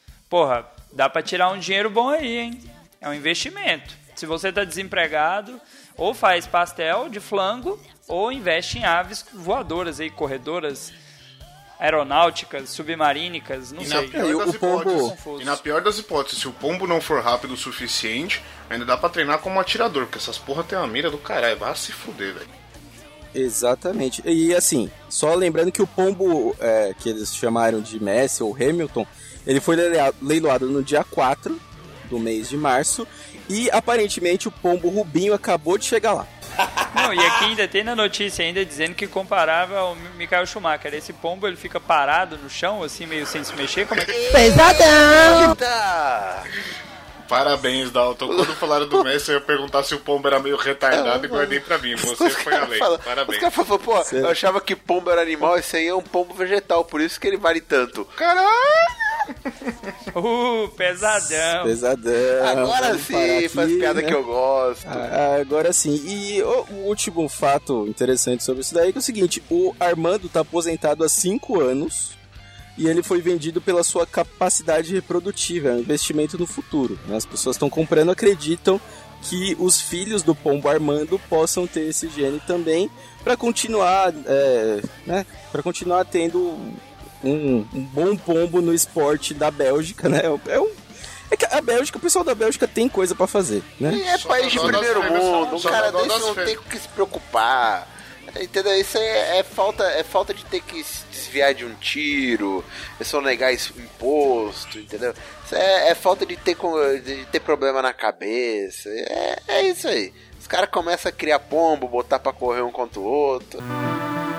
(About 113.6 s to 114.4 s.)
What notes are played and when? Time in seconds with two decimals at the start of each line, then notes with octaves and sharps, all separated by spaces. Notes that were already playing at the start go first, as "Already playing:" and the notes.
Already playing: B2
113.70 D4
113.85 E3
114.01 D4
114.16 E3